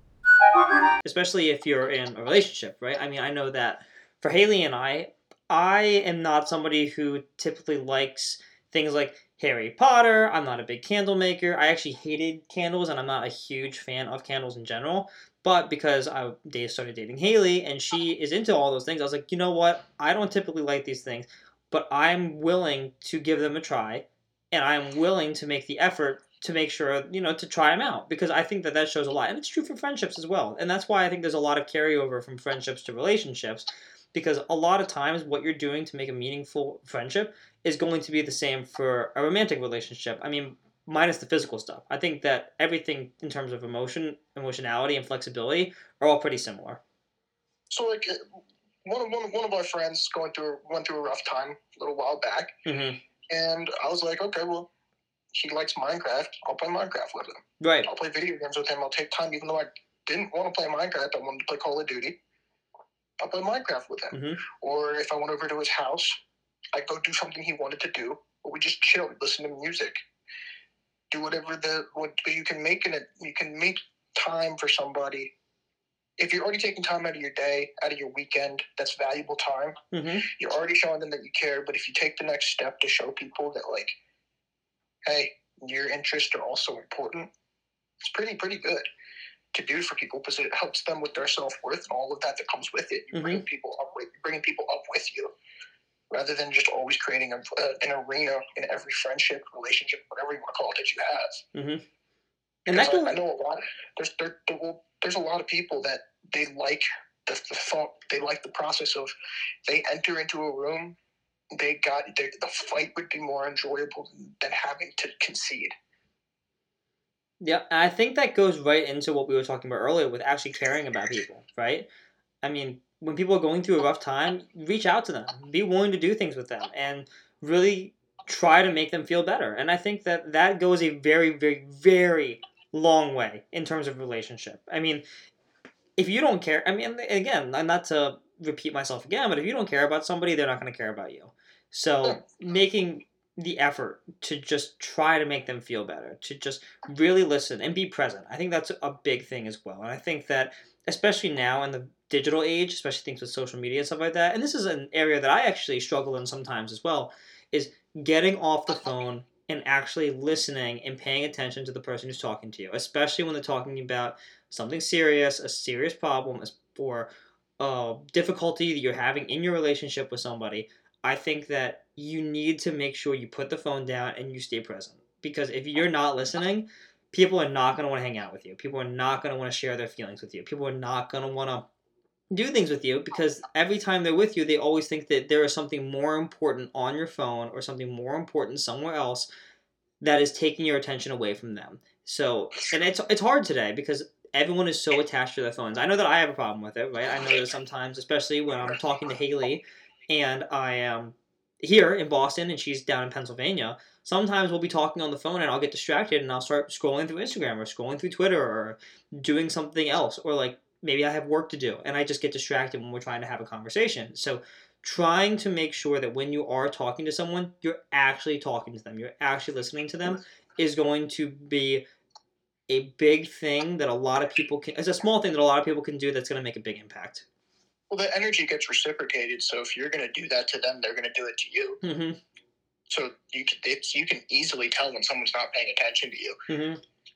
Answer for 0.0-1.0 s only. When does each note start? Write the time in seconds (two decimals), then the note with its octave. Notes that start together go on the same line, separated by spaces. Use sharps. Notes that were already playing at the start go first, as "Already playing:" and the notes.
0.24 F#6
0.40 D#5 G5 G#5
0.53 F4 C#6 D#6
0.69 D4 G4 G6 G#6
0.82 G5 A#5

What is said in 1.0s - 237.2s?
especially if you're in a relationship, right? I mean, I know that for Haley and I, I am not somebody who typically likes things like Harry Potter. I'm not a big candle maker. I actually hated candles and I'm not a huge fan of candles in general. But because I Dave started dating Haley and she is into all those things, I was like, you know what? I don't typically like these things but I'm willing to give them a try and I'm willing to make the effort to make sure, you know, to try them out because I think that that shows a lot. And it's true for friendships as well. And that's why I think there's a lot of carryover from friendships to relationships because a lot of times what you're doing to make a meaningful friendship is going to be the same for a romantic relationship. I mean, minus the physical stuff. I think that everything in terms of emotion, emotionality, and flexibility are all pretty similar. So, like, one of one, one of our friends going through went through a rough time a little while back, mm-hmm. and I was like, okay, well, he likes Minecraft. I'll play Minecraft with him. Right. I'll play video games with him. I'll take time, even though I didn't want to play Minecraft. I wanted to play Call of Duty. I'll play Minecraft with him. Mm-hmm. Or if I went over to his house, I'd go do something he wanted to do, or we just chill, listen to music, do whatever the what but you can make in it. You can make time for somebody if you're already taking time out of your day, out of your weekend, that's valuable time. Mm-hmm. You're already showing them that you care. But if you take the next step to show people that, like, hey, your interests are also important, it's pretty pretty good to do for people because it helps them with their self worth and all of that that comes with it. You're mm-hmm. bringing people up with bringing people up with you, rather than just always creating a, uh, an arena in every friendship, relationship, whatever you want to call it that you have. Mm-hmm. And that I, I know a lot. There's there, there will there's a lot of people that they like the, the thought they like the process of they enter into a room they got they, the fight would be more enjoyable than, than having to concede Yeah, I think that goes right into what we were talking about earlier with actually caring about people, right? I mean, when people are going through a rough time, reach out to them, be willing to do things with them, and really try to make them feel better. And I think that that goes a very, very, very long way in terms of relationship. I mean, if you don't care, I mean, again, not to repeat myself again, but if you don't care about somebody, they're not going to care about you. So making the effort to just try to make them feel better, to just really listen and be present. I think that's a big thing as well. And I think that especially now in the digital age, especially things with social media and stuff like that, and this is an area that I actually struggle in sometimes as well, is getting off the phone and actually listening and paying attention to the person who's talking to you, especially when they're talking about something serious, a serious problem, or a difficulty that you're having in your relationship with somebody. I think that you need to make sure you put the phone down and you stay present. Because if you're not listening, people are not going to want to hang out with you. People are not going to want to share their feelings with you. People are not going to want to do things with you because every time they're with you, they always think that there is something more important on your phone or something more important somewhere else that is taking your attention away from them. So, and it's it's hard today because everyone is so attached to their phones. I know that I have a problem with it, right? I know that sometimes, especially when I'm talking to Haley and I am here in Boston and she's down in Pennsylvania, sometimes we'll be talking on the phone and I'll get distracted and I'll start scrolling through Instagram or scrolling through Twitter or doing something else or like maybe I have work to do and I just get distracted when we're trying to have a conversation. So trying to make sure that when you are talking to someone, you're actually talking to them, you're actually listening to them is going to be a big thing that a lot of people can it's a small thing that a lot of people can do that's going to make a big impact. well the energy gets reciprocated so if you're going to do that to them they're going to do it to you Mhm. so you can it's, you can easily tell when someone's not paying attention to you Mhm.